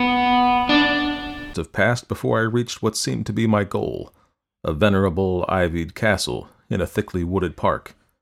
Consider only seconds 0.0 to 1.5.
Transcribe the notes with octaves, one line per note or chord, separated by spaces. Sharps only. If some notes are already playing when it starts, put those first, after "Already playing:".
Already playing: B3
D4